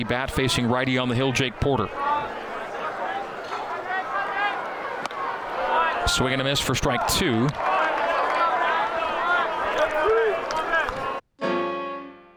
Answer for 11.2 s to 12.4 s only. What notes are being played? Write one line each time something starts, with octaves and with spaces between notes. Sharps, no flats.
G2 F3 A3 C#4